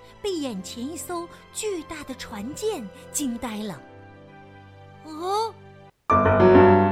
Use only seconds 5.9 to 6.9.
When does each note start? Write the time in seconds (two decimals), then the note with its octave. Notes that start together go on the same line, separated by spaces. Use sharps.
6.10 G1 D6
6.25 G1
6.40 F#3
6.55 G2